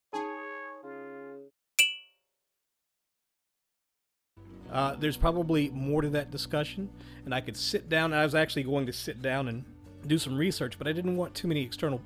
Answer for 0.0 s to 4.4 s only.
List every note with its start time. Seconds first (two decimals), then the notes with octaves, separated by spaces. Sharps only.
0.13 D#4 G#4 C#5 A5
0.83 C#3 F4
1.79 D7 E7 F#7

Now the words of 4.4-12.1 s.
Uh, there's probably more to that discussion, and I could sit down. I was actually going to sit down and do some research, but I didn't want too many external